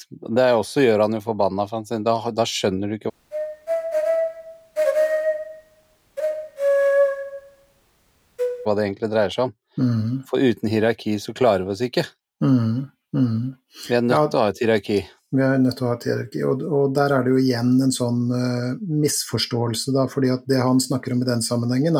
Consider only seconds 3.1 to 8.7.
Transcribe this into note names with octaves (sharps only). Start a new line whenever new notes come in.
D#5
E5
D#5
E5
D#5
C#5
D#5
C#5
D#5
C#5
B4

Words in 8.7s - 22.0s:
hva det egentlig dreier seg om. Mm. For uten hierarki så klarer vi oss ikke. Mm. mhm. Vi er nødt Ja. til å ha et hierarki. Vi er nødt til å ha et hierarki, og, og der er det jo igjen en sånn uh, misforståelse, da, fordi at det han snakker om i den sammenhengen,